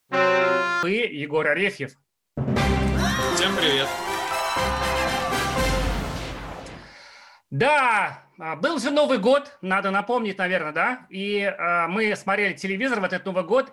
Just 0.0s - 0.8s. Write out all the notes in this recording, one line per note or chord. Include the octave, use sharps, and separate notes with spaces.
C3 F#3 C4
F4